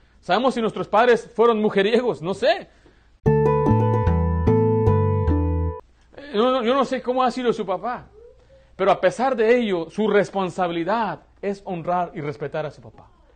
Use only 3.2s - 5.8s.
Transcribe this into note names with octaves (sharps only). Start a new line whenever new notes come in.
D2 D3 A3 A4
B4
A2 A3 D4 A4
B4
B4
E2 E3 G3
A2 E3 B3 A4
G2 D3 A3 B4
E2 E3 A3 D4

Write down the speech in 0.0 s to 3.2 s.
Sabemos si nuestros padres fueron mujeriegos. No sé.